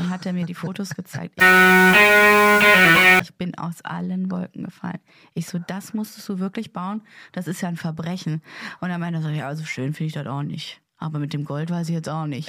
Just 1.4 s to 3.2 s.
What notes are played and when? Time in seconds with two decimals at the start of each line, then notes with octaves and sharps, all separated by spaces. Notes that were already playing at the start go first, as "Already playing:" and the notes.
Already playing: F#3
1.95 G#3
2.62 G#3
2.74 F#3
2.85 E3
2.96 F#3